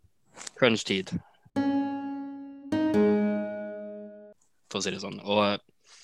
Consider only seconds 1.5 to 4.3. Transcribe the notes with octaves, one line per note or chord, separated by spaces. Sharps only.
C#4
D#4
G#3